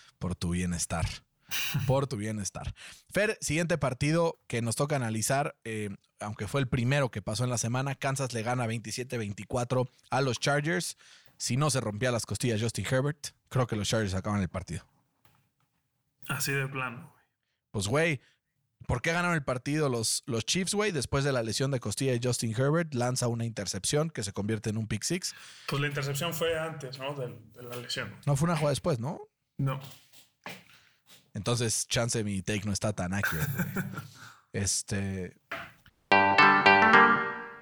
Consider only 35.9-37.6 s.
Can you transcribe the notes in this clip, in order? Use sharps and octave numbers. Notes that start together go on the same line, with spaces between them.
G2 G4
D3 G3 A4
G2 G4
A3
D3 G3 A#3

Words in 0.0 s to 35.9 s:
por tu bienestar por tu bienestar. Fer, siguiente partido que nos toca analizar, eh, aunque fue el primero que pasó en la semana, Kansas le gana 27-24 a los Chargers. Si no se rompía las costillas Justin Herbert, creo que los Chargers acaban el partido. Así de plano. Pues, güey, ¿por qué ganaron el partido los, los Chiefs, güey? Después de la lesión de costilla de Justin Herbert, lanza una intercepción que se convierte en un pick six. Pues la intercepción fue antes, ¿no? De, de la lesión. No fue una jugada después, ¿no? No. Entonces, chance mi take no está tan accurate, güey. Este.